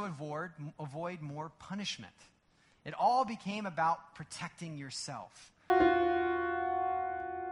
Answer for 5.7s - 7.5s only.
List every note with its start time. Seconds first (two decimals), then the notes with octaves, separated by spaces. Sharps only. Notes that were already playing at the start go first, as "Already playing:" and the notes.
Already playing: F4 F#4
5.80 F4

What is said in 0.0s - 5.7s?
avoid, avoid more punishment. It all became about protecting yourself